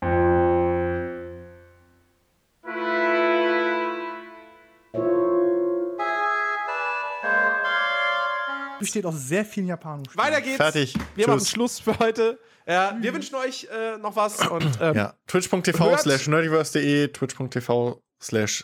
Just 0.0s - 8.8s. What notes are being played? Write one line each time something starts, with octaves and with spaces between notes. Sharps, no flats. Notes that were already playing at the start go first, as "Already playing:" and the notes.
F2
A3 E4 F4 B4
E4 F4 A#4 C5 C#5 E5
G#4 E5 G#5
B4 D5 A5
G#3 A#3 C5 C#5
C#5 D5 F5 C6
C#4